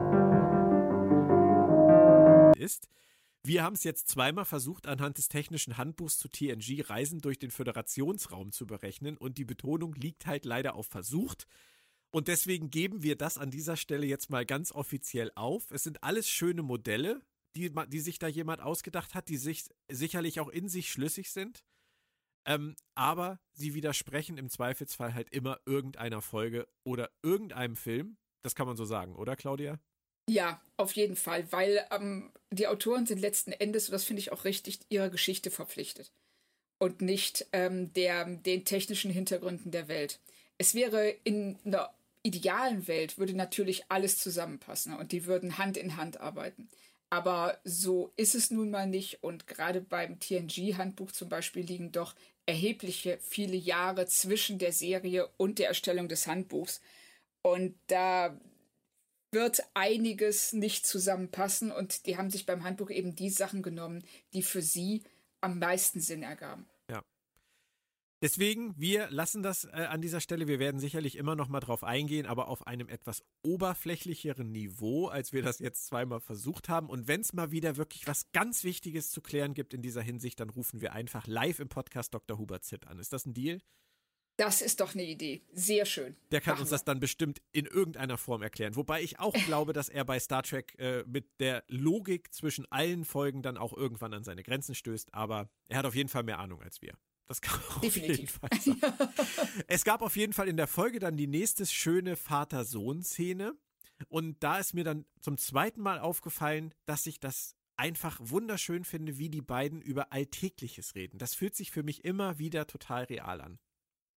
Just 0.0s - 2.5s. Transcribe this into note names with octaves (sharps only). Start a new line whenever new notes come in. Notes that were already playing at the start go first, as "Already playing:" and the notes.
Already playing: G1 F4
G3
D#2
G3
D4
G2
D3
G2 F4
G#3
G#1 D#4
F3
G#1
G#1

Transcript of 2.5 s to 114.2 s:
ist. Wir haben es jetzt zweimal versucht, anhand des technischen Handbuchs zu TNG Reisen durch den Föderationsraum zu berechnen und die Betonung liegt halt leider auf versucht. Und deswegen geben wir das an dieser Stelle jetzt mal ganz offiziell auf. Es sind alles schöne Modelle, die, die sich da jemand ausgedacht hat, die sich sicherlich auch in sich schlüssig sind. Ähm, aber sie widersprechen im Zweifelsfall halt immer irgendeiner Folge oder irgendeinem Film. Das kann man so sagen, oder Claudia? Ja, auf jeden Fall, weil ähm, die Autoren sind letzten Endes, und das finde ich auch richtig, ihrer Geschichte verpflichtet und nicht ähm, der, den technischen Hintergründen der Welt. Es wäre in einer idealen Welt, würde natürlich alles zusammenpassen und die würden Hand in Hand arbeiten. Aber so ist es nun mal nicht. Und gerade beim TNG-Handbuch zum Beispiel liegen doch erhebliche viele Jahre zwischen der Serie und der Erstellung des Handbuchs. Und da wird einiges nicht zusammenpassen. Und die haben sich beim Handbuch eben die Sachen genommen, die für sie am meisten Sinn ergaben. Deswegen, wir lassen das äh, an dieser Stelle. Wir werden sicherlich immer noch mal drauf eingehen, aber auf einem etwas oberflächlicheren Niveau, als wir das jetzt zweimal versucht haben. Und wenn es mal wieder wirklich was ganz Wichtiges zu klären gibt in dieser Hinsicht, dann rufen wir einfach live im Podcast Dr. Hubert Zitt an. Ist das ein Deal? Das ist doch eine Idee. Sehr schön. Der kann Machen uns das dann bestimmt in irgendeiner Form erklären. Wobei ich auch glaube, dass er bei Star Trek äh, mit der Logik zwischen allen Folgen dann auch irgendwann an seine Grenzen stößt. Aber er hat auf jeden Fall mehr Ahnung als wir. Das kann man Definitiv. auf jeden Fall sagen. es gab auf jeden Fall in der Folge dann die nächste schöne Vater-Sohn-Szene. Und da ist mir dann zum zweiten Mal aufgefallen, dass ich das einfach wunderschön finde, wie die beiden über Alltägliches reden. Das fühlt sich für mich immer wieder total real an.